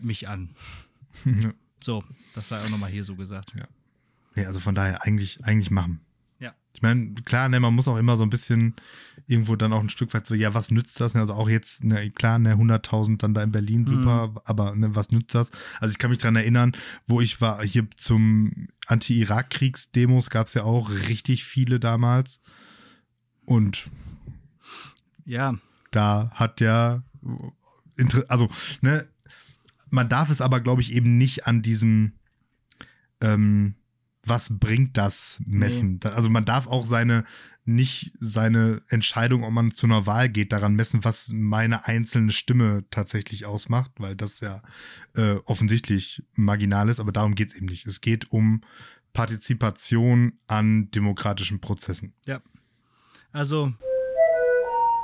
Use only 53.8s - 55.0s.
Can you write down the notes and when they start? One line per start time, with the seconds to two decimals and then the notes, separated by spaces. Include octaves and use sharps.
53.83 C5
54.16 E5
54.30 B4
54.65 A#5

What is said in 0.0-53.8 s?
mich an. So, das sei auch nochmal hier so gesagt. Nee, also von daher eigentlich, eigentlich machen. Ja. Ich meine, klar, ne, man muss auch immer so ein bisschen irgendwo dann auch ein Stück weit so, ja, was nützt das? Ne, Also auch jetzt, ne, klar, ne, 100.000 dann da in Berlin, super, aber ne, was nützt das? Also ich kann mich dran erinnern, wo ich war, hier zum Anti-Irak-Kriegs-Demos gab es ja auch richtig viele damals. Und Ja, da hat ja, also, ne, man darf es aber, glaube ich, eben nicht an diesem, ähm, was bringt das messen. Da- Also man darf auch seine, nicht seine Entscheidung, ob man zu einer Wahl geht, daran messen, was meine einzelne Stimme tatsächlich ausmacht, weil das ja äh, offensichtlich marginal ist, aber darum geht es eben nicht. Es geht um Partizipation an demokratischen Prozessen. also